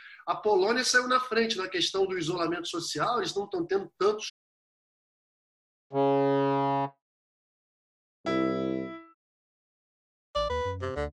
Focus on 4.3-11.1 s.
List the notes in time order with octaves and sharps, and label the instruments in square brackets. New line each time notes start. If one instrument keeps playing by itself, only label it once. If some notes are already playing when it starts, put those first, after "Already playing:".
[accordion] C#3
[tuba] C2 [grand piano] E4
[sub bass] A1 [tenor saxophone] D5
[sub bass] D#2 [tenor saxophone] B4
[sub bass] F#2
[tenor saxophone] C3
[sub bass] D2 [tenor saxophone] D3